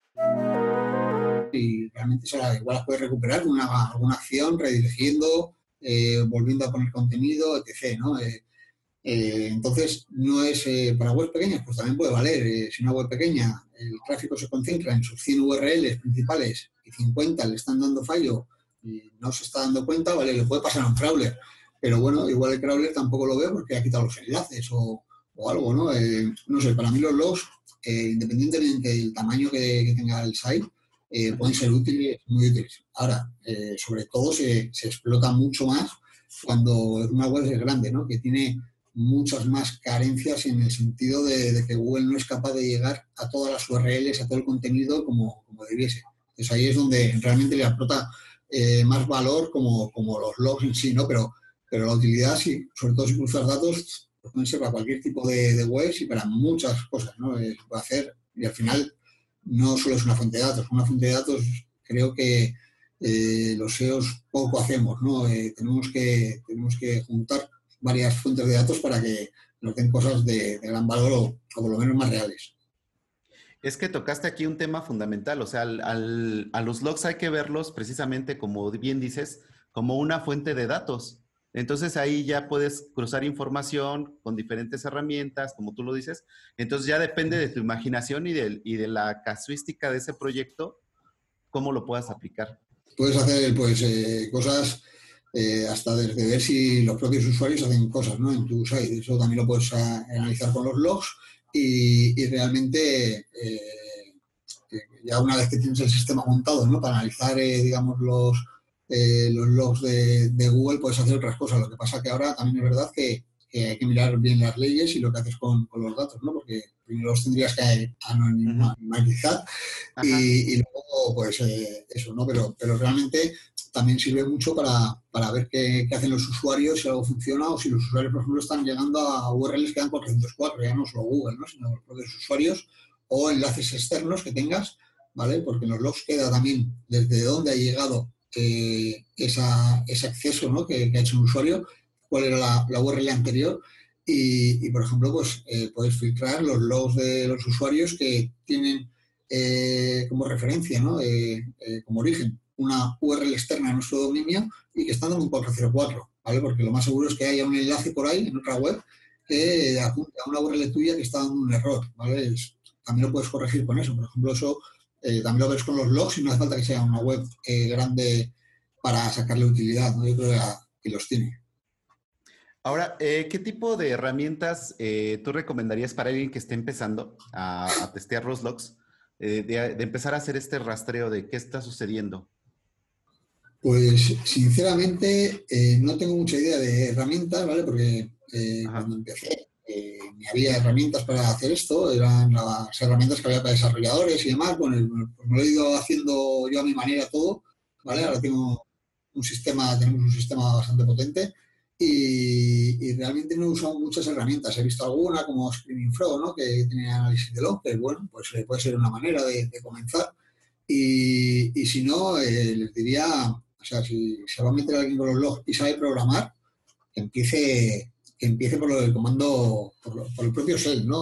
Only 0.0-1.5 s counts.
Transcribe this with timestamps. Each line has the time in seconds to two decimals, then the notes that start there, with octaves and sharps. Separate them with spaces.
0.17 B2 G#3 B3 D#4 E5
0.36 D#5
0.55 A#4
0.74 B4
0.93 C5
1.11 A4
1.18 A#4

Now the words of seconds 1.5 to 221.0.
Y realmente igual las puedes recuperar una, alguna acción, redirigiendo, eh, volviendo a poner contenido, etc., ¿no? Eh, eh, entonces, no es para webs pequeñas, pues también puede valer. si una web pequeña, el tráfico se concentra en sus 100 URLs principales y 50 le están dando fallo y no se está dando cuenta, vale, le puede pasar a un crawler. Pero bueno, igual el crawler tampoco lo ve porque ha quitado los enlaces o, o algo, ¿no? no sé, para mí los logs independientemente del tamaño que, tenga el site, eh, pueden ser útiles, muy útiles. Ahora, eh, sobre todo se, explota mucho más cuando una web es grande, ¿no? que tiene muchas más carencias en el sentido de, que Google no es capaz de llegar a todas las URLs, a todo el contenido como, como debiese. Entonces ahí es donde realmente le aporta eh, más valor como, como los logs en sí, ¿no? Pero, pero la utilidad, sí, sobre todo si cruzas datos, pueden ser para cualquier tipo de, webs y para muchas cosas, ¿no? Se puede hacer y al final no solo es una fuente de datos, una fuente de datos creo que eh, los SEOs poco hacemos, ¿no? Eh, tenemos, que, tenemos que juntar varias fuentes de datos para que nos den cosas de, gran valor o, por lo menos más reales. Es que tocaste aquí un tema fundamental, o sea, a los logs hay que verlos precisamente, como bien dices, como una fuente de datos. Entonces ahí ya puedes cruzar información con diferentes herramientas, como tú lo dices. Entonces ya depende de tu imaginación y de, la casuística de ese proyecto, cómo lo puedas aplicar. Puedes hacer pues eh, cosas eh, hasta desde ver si los propios usuarios hacen cosas ¿no? en tu site. Eso también lo puedes ah, analizar con los logs y, realmente eh, ya una vez que tienes el sistema montado ¿no? para analizar, digamos, los eh, los logs de, Google puedes hacer otras cosas. Lo que pasa que ahora también es verdad que, hay que mirar bien las leyes y lo que haces con, los datos, ¿no? Porque primero los tendrías que anonimizar y, luego, pues eh, eso, ¿no? Pero, pero realmente también sirve mucho para, para ver qué, hacen los usuarios, si algo funciona o si los usuarios, por ejemplo, están llegando a URLs que dan 404, ya no solo Google, ¿no? sino los propios usuarios o enlaces externos que tengas, ¿vale? Porque en los logs queda también desde dónde ha llegado ese acceso ¿no? que, ha hecho un usuario, cuál era la, URL anterior y, por ejemplo, pues eh, puedes filtrar los logs de los usuarios que tienen eh, como referencia, ¿no? Eh, como origen, una URL externa a nuestro dominio y que están dando un 404, ¿vale? Porque lo más seguro es que haya un enlace por ahí en otra web que apunte a una URL tuya que está dando un error, ¿vale? también lo puedes corregir con eso. Por ejemplo, eso eh, también lo ves con los logs y no hace falta que sea una web eh, grande para sacarle utilidad, ¿no? Yo creo que, los tiene. Ahora, eh, ¿qué tipo de herramientas tú recomendarías para alguien que esté empezando a, testear los logs, de, empezar a hacer este rastreo de qué está sucediendo? Pues sinceramente no tengo mucha idea de herramientas, ¿vale? Porque cuando empecé ni había herramientas para hacer esto, eran las herramientas que había para desarrolladores y demás. Bueno, pues me lo he ido haciendo yo a mi manera todo, ¿vale? Ahora tengo un sistema, tenemos un sistema bastante potente y, realmente no he usado muchas herramientas. He visto alguna como Screaming Frog, ¿no? Que tiene análisis de log, que bueno, pues eh, puede ser una manera de, comenzar. Y, si no, eh, les diría, o sea, si se va a meter alguien con los logs y sabe programar, que empiece que empiece por el comando, por, el propio shell, ¿no?